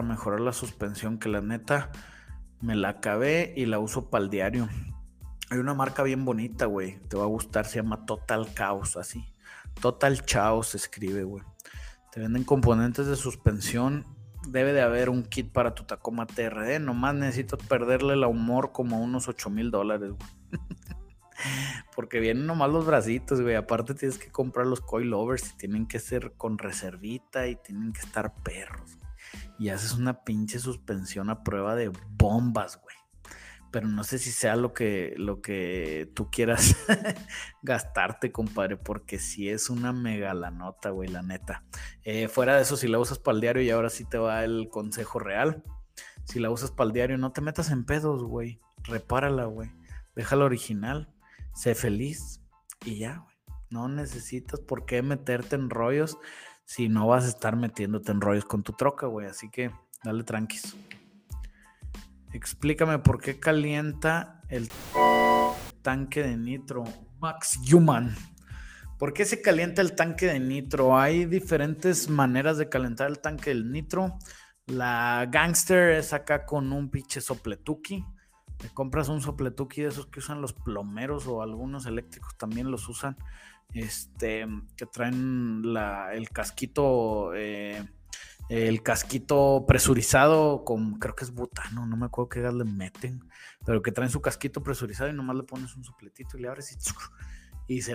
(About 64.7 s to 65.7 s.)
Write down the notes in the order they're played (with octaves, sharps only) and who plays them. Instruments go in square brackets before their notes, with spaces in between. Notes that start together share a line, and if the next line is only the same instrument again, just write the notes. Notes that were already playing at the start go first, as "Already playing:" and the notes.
[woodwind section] D3 F3 A#3 F#5 B5